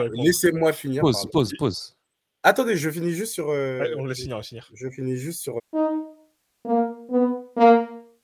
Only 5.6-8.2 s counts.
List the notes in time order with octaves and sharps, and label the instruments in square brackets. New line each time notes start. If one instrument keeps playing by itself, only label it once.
[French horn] D#4
A#3
B3
A#3